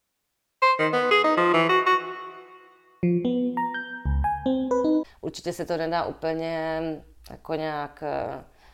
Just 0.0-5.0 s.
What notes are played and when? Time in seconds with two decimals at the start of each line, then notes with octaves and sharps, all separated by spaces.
0.62 C5
0.79 D#3
0.93 B3
1.11 G#4
1.24 D#4
1.37 F3
1.54 E3
1.69 F#4
1.86 F#4
3.03 F3
3.25 B3
3.57 A#5
3.74 G6
4.06 C#2
4.24 G#5
4.46 C4
4.71 B4
4.84 D#4